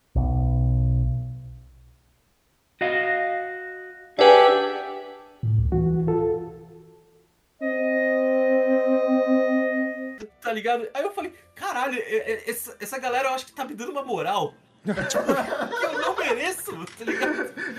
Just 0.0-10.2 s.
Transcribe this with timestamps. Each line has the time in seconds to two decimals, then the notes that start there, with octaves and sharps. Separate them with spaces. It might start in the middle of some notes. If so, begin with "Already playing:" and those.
0.16 B1
2.81 F#4 D#5 F5
4.19 D4 G4 G#4 B4 D5 E5 F#5 G#5
5.43 A2
5.58 C#2
5.72 E3 F#4
6.07 F4 A4
7.62 C4 D#5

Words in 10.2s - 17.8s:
Tá ligado? Aí eu falei, caralho, essa, essa galera eu acho que tá me dando uma moral. tipo, que eu não mereço, tá ligado?